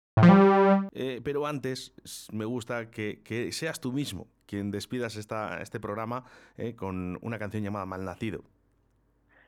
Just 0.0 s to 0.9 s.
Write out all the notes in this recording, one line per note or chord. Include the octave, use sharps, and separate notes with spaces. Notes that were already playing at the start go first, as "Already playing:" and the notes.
A2
F3
G3